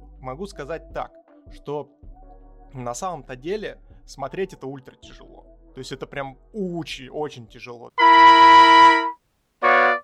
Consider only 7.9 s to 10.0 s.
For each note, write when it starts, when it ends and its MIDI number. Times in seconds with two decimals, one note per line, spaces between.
8.00 9.08 64
8.00 9.08 70
8.00 9.08 83
9.63 9.91 59
9.63 9.91 66
9.63 9.91 73
9.63 9.91 74
9.63 9.91 77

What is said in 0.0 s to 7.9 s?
могу сказать так, что на самом-то деле смотреть это ультра тяжело. То есть это прям очень, очень тяжело.